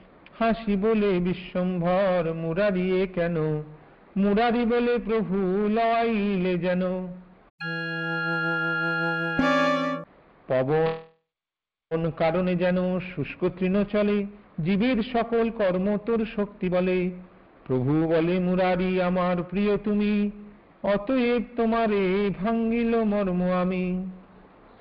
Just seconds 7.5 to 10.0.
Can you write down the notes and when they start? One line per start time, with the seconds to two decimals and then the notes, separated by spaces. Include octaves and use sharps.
7.60 E3 G#5 F6
9.39 C4 C#4 D5